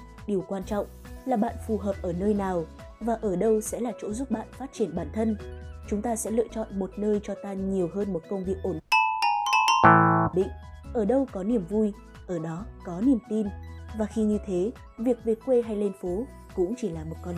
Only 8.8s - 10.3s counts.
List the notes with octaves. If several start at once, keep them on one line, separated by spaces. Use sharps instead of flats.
A5 B5
G#5 A#5
C6
A5 B5
A#5 C6
A2 E3 A3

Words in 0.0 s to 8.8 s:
Điều quan trọng là bạn phù hợp ở nơi nào và ở đâu sẽ là chỗ giúp bạn phát triển bản thân. Chúng ta sẽ lựa chọn một nơi cho ta nhiều hơn một công việc ổn